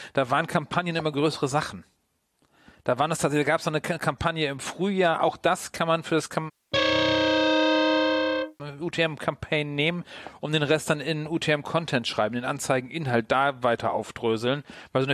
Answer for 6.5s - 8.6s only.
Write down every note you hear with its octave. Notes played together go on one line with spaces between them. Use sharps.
D#4 C5 C#5